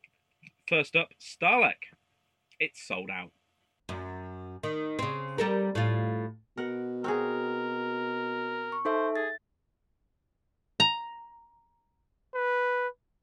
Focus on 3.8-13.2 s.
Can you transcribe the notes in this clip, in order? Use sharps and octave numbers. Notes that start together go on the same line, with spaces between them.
F#2
D#3
C#3 C4
G3 A4 A#4
A2 F4
B2 A#4 F#5
C4 F#4 G#4 A#4
C#6
D#4 A4 C5 E5
G#4 A6
A#5
B4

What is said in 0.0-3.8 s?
first up, Stahleck. It's sold out.